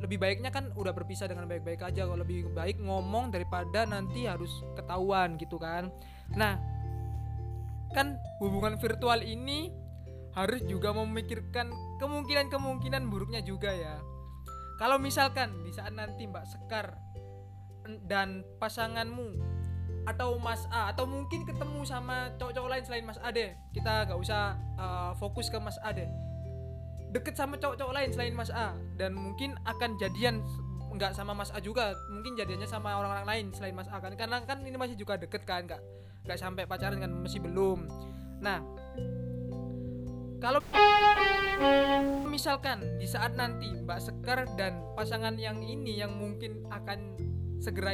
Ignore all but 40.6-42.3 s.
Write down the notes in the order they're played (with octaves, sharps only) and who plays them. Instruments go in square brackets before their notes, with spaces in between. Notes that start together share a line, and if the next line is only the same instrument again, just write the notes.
[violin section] G#4
G4
C#4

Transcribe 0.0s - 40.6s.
lebih baiknya kan udah berpisah dengan baik-baik aja. Kalau lebih baik ngomong daripada nanti harus ketahuan gitu kan. Nah kan hubungan virtual ini harus juga memikirkan kemungkinan-kemungkinan buruknya juga ya. Kalau misalkan di saat nanti Mbak Sekar dan pasanganmu atau Mas A atau mungkin ketemu sama cowok-cowok lain selain Mas A deh kita nggak usah uh, fokus ke Mas A deh. Deket sama cowok-cowok lain selain Mas A dan mungkin akan jadian nggak sama Mas A juga mungkin jadiannya sama orang-orang lain selain Mas A kan karena kan ini masih juga deket kan nggak nggak sampai pacaran kan masih belum. Nah kalau